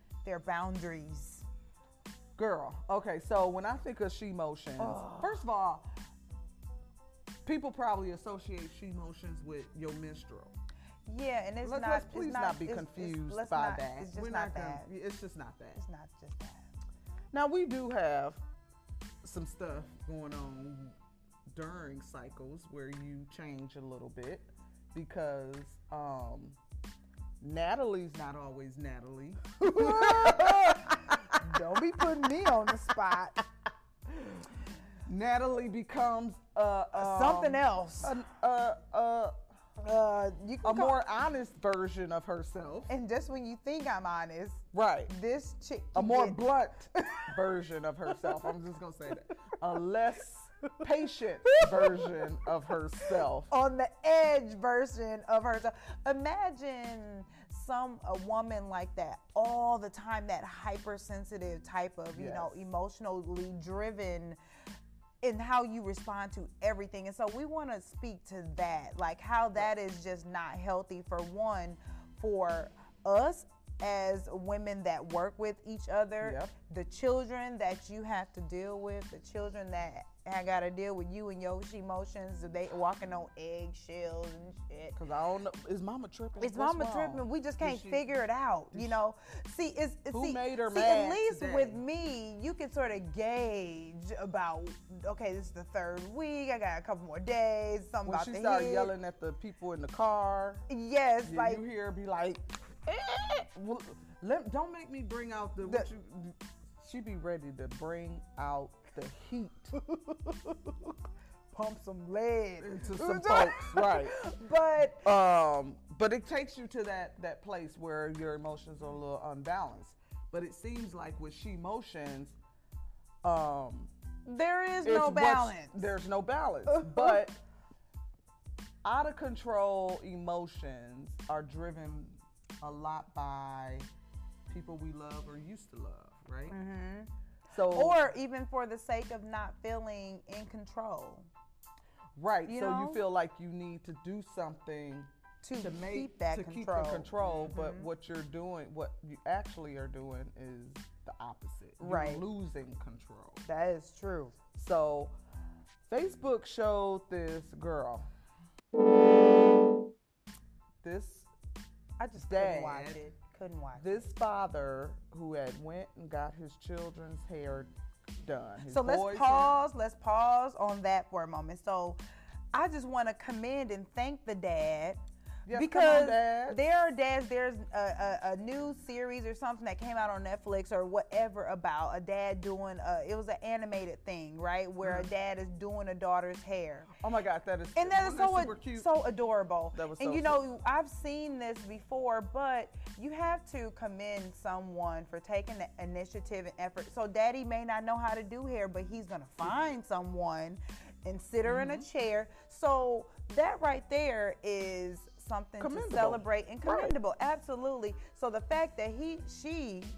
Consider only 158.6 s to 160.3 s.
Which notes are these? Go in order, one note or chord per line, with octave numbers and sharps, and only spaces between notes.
G3 G#3 B3 D4 A4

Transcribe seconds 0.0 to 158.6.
there are boundaries. girl. Okay, so when I think of she emotions, first of all, people probably associate she emotions with your menstrual. Yeah, and it's Let's, not. let's it's please not, not, be it's- it's- confused let's by not- that. It's just We're not, gonna- It's just not that. It's not just that. Now we do have some stuff going on during cycles where you change a little bit because um, Natalie's not always Natalie. Don't be putting me on the spot. Natalie becomes uh, um, Something else. a, a, a, Uh, you can a more honest version of herself. And just when you think I'm honest, Right. this chick. A more blunt version of herself. I'm just going to say that. A less patient version of herself. on the edge version of herself. Imagine some a woman like that all the time, that hypersensitive type of, you know, emotionally driven in how you respond to everything. And so we want to speak to that, like how that is just not healthy for one, for us as women that work with each other, Yep. the children that you have to deal with, the children that I got to deal with you and your emotions, they walking on eggshells and shit. Cause I don't know. Is Mama tripping? It's mama wrong? tripping. We just can't she- figure it out, you know. See, it's Who see, made her see, mad At least today? with me, you can sort of gauge about. Okay, this is the third week. I got a couple more days. Something When about she the started hit. yelling at the people in the car, Yes, like you hear be like, "Eh." well, let, "Don't make me bring out the." what you, she be ready to bring out the heat pump some lead into some folks, right? But Um, but it takes you to that that place where your emotions are a little unbalanced. But it seems like with she motions, um, there is no balance. There's no balance. but out of control emotions are driven a lot by people we love or used to love, right? Mm-hmm. So or even for the sake of not feeling in control. Right. You so know? you feel like you need to do something To to make keep that to keep control. the control. But what you're doing, what you actually are doing, is the opposite. You're Right. losing control. That is true. So, Facebook showed this girl,